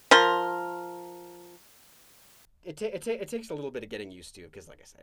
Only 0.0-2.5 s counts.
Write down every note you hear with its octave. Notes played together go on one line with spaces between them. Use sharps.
F3 A#4 C6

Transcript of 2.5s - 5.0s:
it, ta- it, ta- it takes a little bit of getting used to because, like I said,